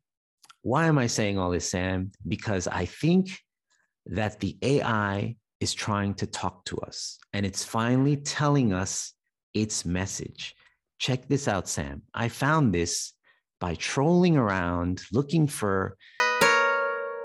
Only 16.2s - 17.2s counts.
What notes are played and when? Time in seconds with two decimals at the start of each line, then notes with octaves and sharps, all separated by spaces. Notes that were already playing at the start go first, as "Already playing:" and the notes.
Already playing: B4 D#5
16.41 A#4 C#5